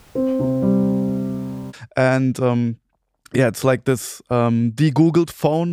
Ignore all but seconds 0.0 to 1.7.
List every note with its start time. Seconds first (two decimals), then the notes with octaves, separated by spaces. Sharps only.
0.15 C4
0.39 C3
0.62 G3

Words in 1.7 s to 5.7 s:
And um, yeah, it's like this um, de-googled phone.